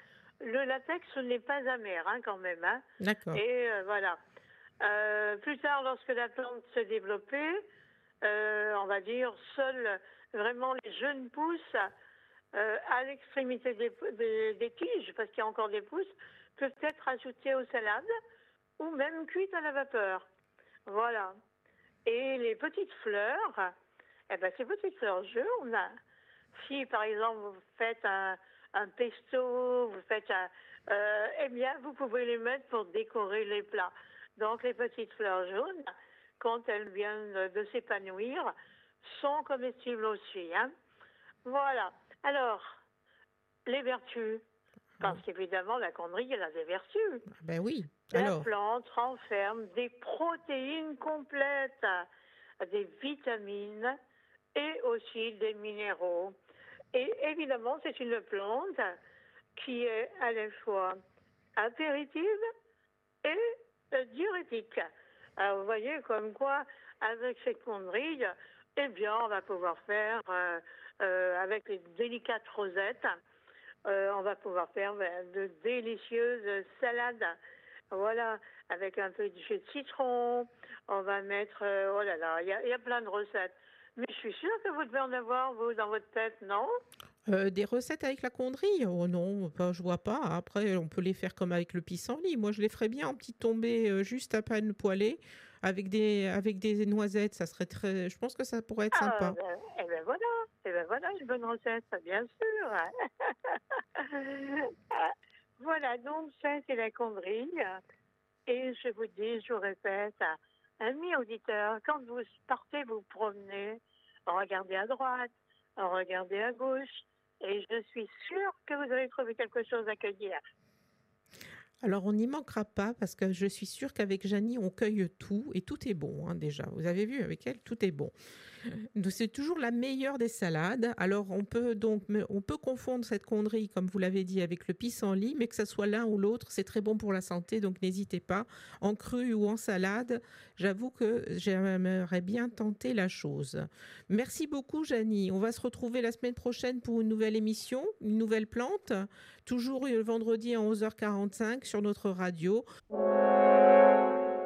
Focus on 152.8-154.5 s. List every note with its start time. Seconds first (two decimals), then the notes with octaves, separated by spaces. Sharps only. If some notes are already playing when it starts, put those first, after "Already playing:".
152.93 G#3 A3 C4 F#4 C#5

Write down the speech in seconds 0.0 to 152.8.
le latex n'est pas amer hein, quand même. Hein. D'accord. Et euh, voilà. Euh, plus tard, lorsque la plante se développait, euh, on va dire, seuls vraiment les jeunes pousses à l'extrémité des, des, tiges, parce qu'il y a encore des pousses, peuvent être ajoutées aux salades ou même cuites à la vapeur. Voilà. Et les petites fleurs, eh ben, ces petites fleurs jaunes, si par exemple vous faites un, pesto, vous faites un, euh, eh bien vous pouvez les mettre pour décorer les plats. Donc les petites fleurs jaunes, quand elles viennent de s'épanouir, sont comestibles aussi. Hein. Voilà. Alors, les vertus. Parce qu'évidemment, la connerie, elle a des vertus. Ben oui. La plante renferme des protéines complètes, des vitamines et aussi des minéraux. Et évidemment, c'est une plante qui est à la fois apéritive et diurétique. Alors, vous voyez, comme quoi, avec cette connerie, eh bien, on va pouvoir faire, avec les délicates rosettes, on va pouvoir faire de délicieuses salades. Voilà, avec un peu de jus de citron. On va mettre, oh là là, il y, a plein de recettes. Mais je suis sûre que vous devez en avoir, vous, dans votre tête, non? Euh, des recettes avec la condrie Oh non, pas, je vois pas. Après, on peut les faire comme avec le pissenlit. Moi, je les ferais bien en petite tombée, euh, juste à peine poêlée, avec des, avec des noisettes. Ça serait très. Je pense que ça pourrait être ah, sympa. Ben, eh ben voilà, eh ben voilà une bonne recette, bien sûr. voilà, donc ça c'est la condrie. Et je vous dis, je vous répète, amis auditeurs, quand vous partez vous promener, regardez à droite, regardez à gauche, et je suis sûre que vous allez trouver quelque chose à cueillir. Alors, on n'y manquera pas parce que je suis sûre qu'avec Janie, on cueille tout et tout est bon hein, déjà. Vous avez vu avec elle, tout est bon. C'est toujours la meilleure des salades. Alors, on peut donc on peut confondre cette connerie, comme vous l'avez dit, avec le pissenlit, mais que ce soit l'un ou l'autre, c'est très bon pour la santé. Donc, n'hésitez pas. En cru ou en salade, j'avoue que j'aimerais bien tenter la chose. Merci beaucoup, Janie. On va se retrouver la semaine prochaine pour une nouvelle émission, une nouvelle plante, toujours le vendredi à 11h45 sur notre radio,